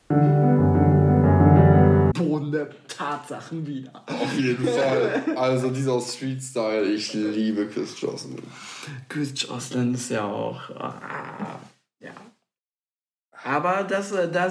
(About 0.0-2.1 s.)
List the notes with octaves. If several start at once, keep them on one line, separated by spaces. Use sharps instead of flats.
D3
G3
B3
F#2
D3
G3
B3
F#2
D3
G3
B3